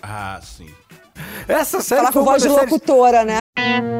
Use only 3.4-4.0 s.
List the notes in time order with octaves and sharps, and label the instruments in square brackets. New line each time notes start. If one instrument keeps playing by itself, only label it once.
[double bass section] A#2 A#3 [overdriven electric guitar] B3